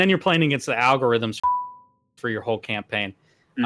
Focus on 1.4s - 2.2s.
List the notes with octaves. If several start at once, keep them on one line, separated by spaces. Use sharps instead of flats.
B5